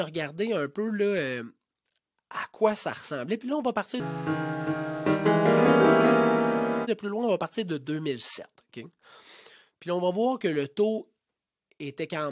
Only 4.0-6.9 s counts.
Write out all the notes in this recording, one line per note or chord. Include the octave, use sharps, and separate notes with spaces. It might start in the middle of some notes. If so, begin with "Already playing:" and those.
Already playing: C#3 E3
D#3
D#3
D#3 G3
E3 G#3
G3 A#3
B3
A#3 C#4
G4
C#4 E4
B3
A#3 C#4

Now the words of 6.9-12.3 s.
de plus loin, on va partir de 2007. Puis là, on va voir que le taux était quand